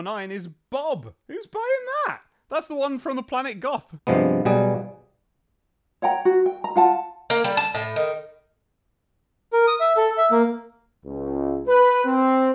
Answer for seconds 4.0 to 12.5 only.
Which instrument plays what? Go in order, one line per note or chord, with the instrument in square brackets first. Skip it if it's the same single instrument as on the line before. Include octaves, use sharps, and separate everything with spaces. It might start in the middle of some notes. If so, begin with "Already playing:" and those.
[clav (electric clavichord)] G2 C3 F3 G#3 B3
B2 F#3 G3 G#4
[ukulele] C#5 F#5 G5 A#5
F#4
G5
A#5
F4 F#5 A5
[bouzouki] A#3
G3
A5
A2
D#3
[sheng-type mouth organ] A#4
D#6
E5
A4
E5
A#3
[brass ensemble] C#2
B4
C4